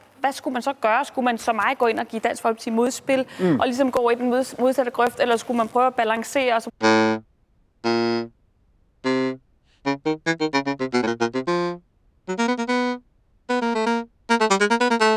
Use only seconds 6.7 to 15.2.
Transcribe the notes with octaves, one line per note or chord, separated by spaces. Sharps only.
A2
A#2
C3
C#3
D#3
E3
D#3
C#3
C#3
C3
B2
A2
A#2
A#2
C3
F3
F#3
A#3
B3
A#3
B3
B3
A#3
A3
A#3
A#3
A3
G3
G#3
A#3
B3
A#3
A3